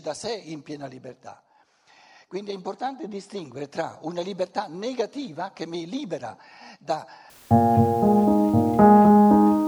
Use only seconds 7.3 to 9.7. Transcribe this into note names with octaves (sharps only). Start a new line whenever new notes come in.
A#2
A#2
G#3
D#4
A#2
G#3
G#3
D#4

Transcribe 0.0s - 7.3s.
da sé in piena libertà. Quindi è importante distinguere tra una libertà negativa che mi libera da,